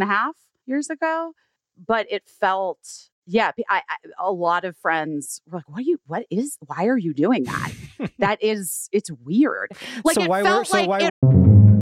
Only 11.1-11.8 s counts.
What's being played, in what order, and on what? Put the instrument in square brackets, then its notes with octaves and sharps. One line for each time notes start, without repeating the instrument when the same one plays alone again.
[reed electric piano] C3
F#2
G#2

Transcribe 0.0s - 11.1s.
a half years ago. But it felt, yeah, I, I, a lot of friends were like, what are you, what is, why are you doing that? that is, it's weird. Like So it why were- felt so like, why it